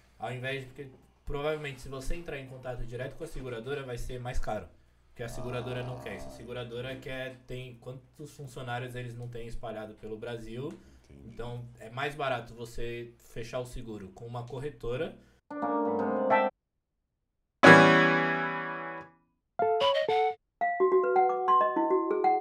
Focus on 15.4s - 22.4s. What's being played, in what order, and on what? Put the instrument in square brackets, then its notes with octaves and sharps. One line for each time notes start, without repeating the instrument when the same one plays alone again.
[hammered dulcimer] D4
A3 A#3 C#4
G2 F#5 B5
C3 G#3
D5
[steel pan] E5 G5 A5 [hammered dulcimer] F#5
[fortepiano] E3 G3 B3 C#4 E4
[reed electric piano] A4 F5
[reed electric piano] C#5 [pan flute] B5
[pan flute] D#5
[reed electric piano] A4 [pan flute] F#5
[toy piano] F5
F#4
F#4
B4
F#5
D6
C6
D#5
E4
F#4
G#4
F#5